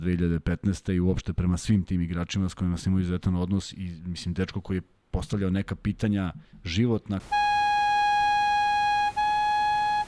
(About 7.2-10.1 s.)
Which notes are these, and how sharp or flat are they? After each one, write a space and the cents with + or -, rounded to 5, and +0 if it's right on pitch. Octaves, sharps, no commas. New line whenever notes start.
G#5 -10
G#5 +15